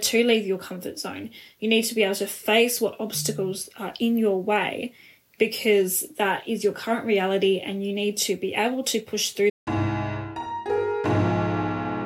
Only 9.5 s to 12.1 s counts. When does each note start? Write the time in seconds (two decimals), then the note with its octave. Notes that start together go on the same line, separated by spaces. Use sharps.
9.67 C2 G#2
10.36 A#5
10.66 G#4 A#4
11.04 B1 G#2 F3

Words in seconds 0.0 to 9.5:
to leave your comfort zone, you need to be able to face what obstacles are in your way because that is your current reality and you need to be able to push through